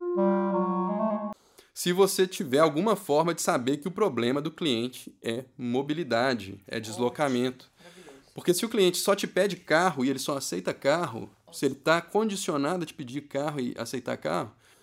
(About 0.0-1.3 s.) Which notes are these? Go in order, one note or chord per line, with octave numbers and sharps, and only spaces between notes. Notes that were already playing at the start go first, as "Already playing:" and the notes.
Already playing: F4
G3
F#3
G#3
A3
G#3